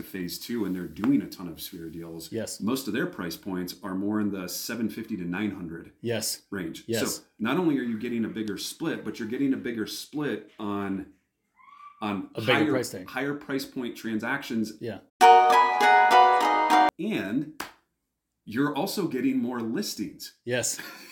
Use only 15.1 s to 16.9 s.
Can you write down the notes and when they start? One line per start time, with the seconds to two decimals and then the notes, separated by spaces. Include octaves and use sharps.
15.21 F#4 A#4 D#5
15.50 D5 G#5 B5
15.80 G#4 D#5 F#5 A#5
16.11 F#4 B4 D5 F5
16.40 D#4 G#4 D#5
16.70 D#4 F#4 D5 F5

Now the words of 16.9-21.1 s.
and you're also getting more listings Yes.